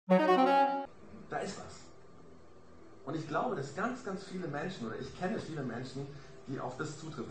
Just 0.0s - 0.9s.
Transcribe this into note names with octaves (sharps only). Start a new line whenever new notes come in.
F#3
D#4
F#4
C4
C#4